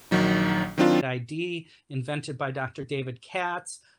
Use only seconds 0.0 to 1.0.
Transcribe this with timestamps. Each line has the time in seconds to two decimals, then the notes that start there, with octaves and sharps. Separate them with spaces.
0.11 A#1 D#3 F#3 D#4
0.78 D#3 F#3 C4 D4 F4